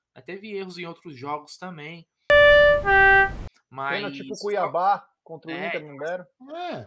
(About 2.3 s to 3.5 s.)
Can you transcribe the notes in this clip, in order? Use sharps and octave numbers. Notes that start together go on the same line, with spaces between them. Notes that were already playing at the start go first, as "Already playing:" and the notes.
Already playing: D5
G4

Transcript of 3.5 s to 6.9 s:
Mas. Pena, tipo Cuiabá contra o é, Inter, não deram? É.